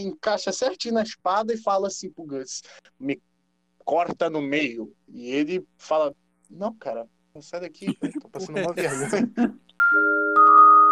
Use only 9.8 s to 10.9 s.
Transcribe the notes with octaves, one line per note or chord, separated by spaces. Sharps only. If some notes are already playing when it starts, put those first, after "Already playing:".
Already playing: F6
D#4 G#4 D5
D#6
D6
D#6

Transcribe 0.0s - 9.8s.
Encaixa certinho na espada e fala assim pro Guts: me corta no meio. E ele fala: Não, cara, sai daqui, cara, tô passando uma vergonha.